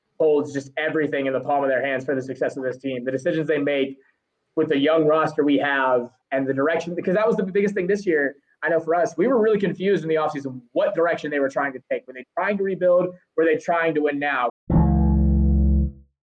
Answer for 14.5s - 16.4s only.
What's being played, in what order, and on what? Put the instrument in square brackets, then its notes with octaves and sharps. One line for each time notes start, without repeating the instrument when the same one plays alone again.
[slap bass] C#2 E3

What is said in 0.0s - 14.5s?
holds just everything in the palm of their hands for the success of this team. The decisions they make with the young roster we have and the direction, because that was the biggest thing this year. I know for us, we were really confused in the offseason what direction they were trying to take. Were they trying to rebuild? Were they trying to win now?